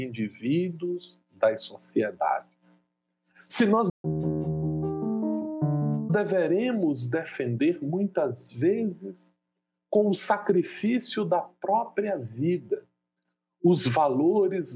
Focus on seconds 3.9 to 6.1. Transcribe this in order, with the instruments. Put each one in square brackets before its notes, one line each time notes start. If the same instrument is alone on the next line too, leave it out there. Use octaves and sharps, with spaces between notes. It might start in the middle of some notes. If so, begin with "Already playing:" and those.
[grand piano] D#2
D#2
D#2
D#3
G4
A3
D#4
D#4
D3
A3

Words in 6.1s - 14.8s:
deveremos defender muitas vezes com o sacrifício da própria vida os valores